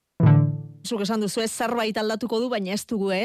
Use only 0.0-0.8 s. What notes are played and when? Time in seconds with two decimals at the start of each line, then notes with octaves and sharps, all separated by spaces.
0.20 E3
0.23 A2
0.26 D3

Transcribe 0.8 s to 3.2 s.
Zuk esan duzu ez zerbait aldatuko du, baina ez dugu, eh?